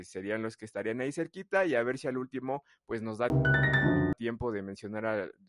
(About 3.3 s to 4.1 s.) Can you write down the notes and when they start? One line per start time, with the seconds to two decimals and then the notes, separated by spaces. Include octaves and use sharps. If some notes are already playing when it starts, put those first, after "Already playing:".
Already playing: C#2 C3 D#3
3.45 F#6
3.54 A6
3.63 A#6
3.73 A6
3.82 F#2 D3 F3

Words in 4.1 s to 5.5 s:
tiempo de mencionar, a,